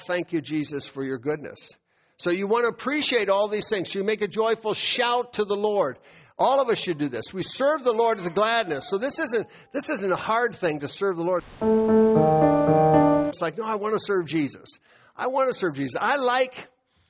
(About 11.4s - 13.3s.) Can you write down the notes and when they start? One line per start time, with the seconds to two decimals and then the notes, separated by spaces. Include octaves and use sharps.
11.61 A3
11.88 A3
12.15 D#3
12.41 D4
12.67 D#3
12.94 D4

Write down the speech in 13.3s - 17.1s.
It's like, no, I want to serve Jesus. I want to serve Jesus. I like